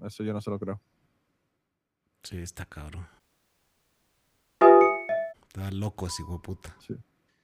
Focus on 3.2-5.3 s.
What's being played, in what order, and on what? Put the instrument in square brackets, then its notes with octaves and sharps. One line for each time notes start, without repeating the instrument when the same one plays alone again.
[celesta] F4 G4 B4 E5 G#5 D#6
C#7
E5